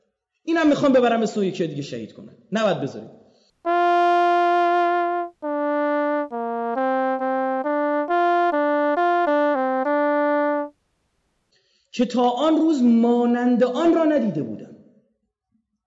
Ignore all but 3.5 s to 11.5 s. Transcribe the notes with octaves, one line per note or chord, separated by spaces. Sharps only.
F4
D4
A#3
C4
C4
D4
F4
D4
F4
D4
C4
D4